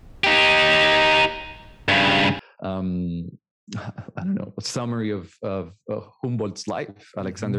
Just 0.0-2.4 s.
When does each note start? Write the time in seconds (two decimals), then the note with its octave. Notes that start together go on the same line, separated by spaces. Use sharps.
0.24 D#4 G4
1.88 G2 C#3